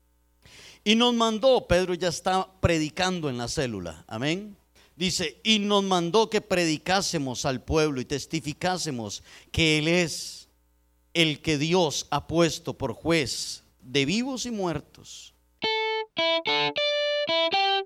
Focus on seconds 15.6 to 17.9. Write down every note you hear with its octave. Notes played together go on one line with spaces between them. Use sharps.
A4
E4
D4 A4
D5
E4
G4 G5